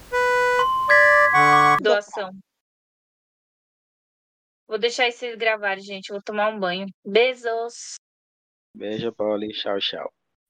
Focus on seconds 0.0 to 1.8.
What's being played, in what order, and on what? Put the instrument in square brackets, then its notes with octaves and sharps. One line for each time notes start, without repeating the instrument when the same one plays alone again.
[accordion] B4
[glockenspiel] C6
[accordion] D5 [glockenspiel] D6 G#6 B6
[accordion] D3 F#5 C#6
[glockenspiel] D6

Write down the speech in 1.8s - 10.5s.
doação. Vou deixar vocês gravarem, gente. Vou tomar um banho. Beijos. Beijo, Pauli. Tchau, tchau.